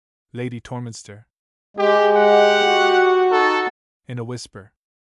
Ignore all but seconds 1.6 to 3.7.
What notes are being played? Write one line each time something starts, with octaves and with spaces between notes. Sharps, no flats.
G#3 G4
G4 F#5
F#4
D#4 A4